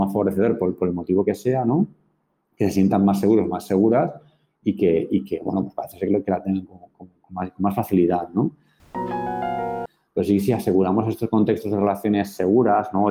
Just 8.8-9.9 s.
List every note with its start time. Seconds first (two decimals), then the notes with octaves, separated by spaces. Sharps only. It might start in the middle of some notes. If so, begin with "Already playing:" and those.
8.95 A#2 F#3 B3 A#5
9.11 G#5
9.26 F#5
9.42 F5
9.58 A#4